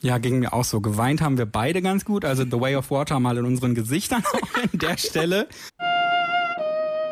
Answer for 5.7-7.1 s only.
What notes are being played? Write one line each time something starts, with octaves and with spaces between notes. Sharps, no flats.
F5
D#5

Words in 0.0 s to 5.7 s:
Ja, ging mir auch so. Geweint haben wir beide ganz gut. Also The Way of Water mal in unseren Gesichtern an der Stelle.